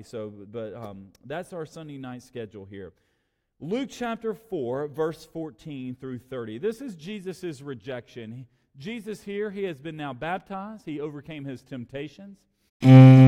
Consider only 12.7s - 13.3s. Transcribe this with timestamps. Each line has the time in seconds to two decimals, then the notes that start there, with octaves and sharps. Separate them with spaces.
12.85 C3